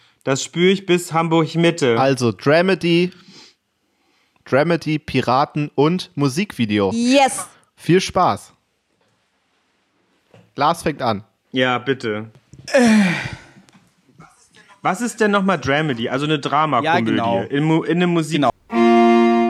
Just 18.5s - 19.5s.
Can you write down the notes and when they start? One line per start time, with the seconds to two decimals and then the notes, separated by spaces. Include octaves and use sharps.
18.71 A#3 F4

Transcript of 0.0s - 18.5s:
Das spüre ich bis Hamburg Mitte. Also Dramedy, Dramedy, Piraten und Musikvideo. Yes. Viel Spaß. Lars fängt an. Ja, bitte. Was ist denn nochmal Dramedy? Also eine Dramakomödie Ja, genau. in, in einem Musikvideo.